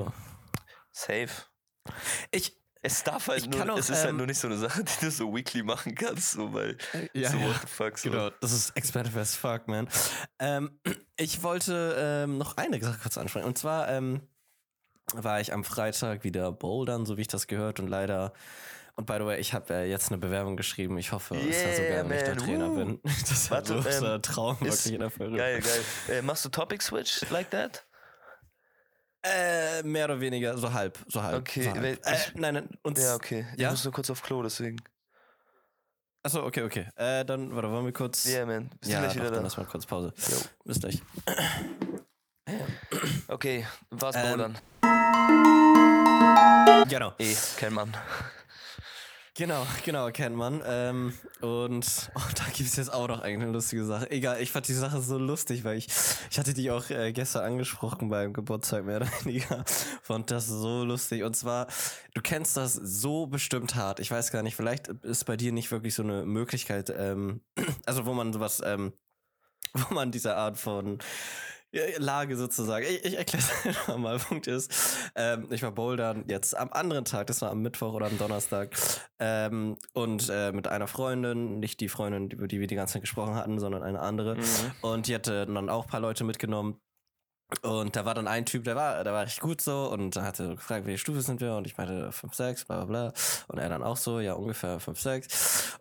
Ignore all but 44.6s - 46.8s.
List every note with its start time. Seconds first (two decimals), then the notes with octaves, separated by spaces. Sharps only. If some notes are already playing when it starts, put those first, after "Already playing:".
44.83 A#3 A#5
45.14 C6
45.29 D#4
45.45 A#5
45.75 A#3 C6
46.06 A#5
46.21 A#3
46.36 G#5
46.67 G#4 F5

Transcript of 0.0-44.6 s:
so. Safe. Ich, Es darf halt Ich nur, auch, es ist halt ähm, nur nicht so eine Sache, die du so weekly machen kannst, so, weil ja, so what the fuck, so. Genau, das ist expensive as fuck, man. Ähm, ich wollte ähm, noch eine Sache kurz ansprechen. Und zwar ähm, war ich am Freitag wieder bouldern, so wie ich das gehört. Und leider, und by the way, ich habe äh, jetzt eine Bewerbung geschrieben. Ich hoffe, Yeah, wenn ich der man. Trainer Woo. bin. Das war Warte, so ähm, ein Traum, ist- wirklich in der Folge. Geil, geil. Äh, machst du Topic Switch like that? Äh, mehr oder weniger, so halb, so halb. Okay, so halb. Äh, nein, nein, und Ja, okay. Ich Ja? muss nur kurz auf Klo, deswegen. Achso, okay, okay. Äh, dann, warte, wollen wir kurz. Yeah, man. Bist du ja, gleich doch, wieder dann da? lass mal kurz Pause. Jo. Bis gleich. Okay, war's Ähm, bouldern?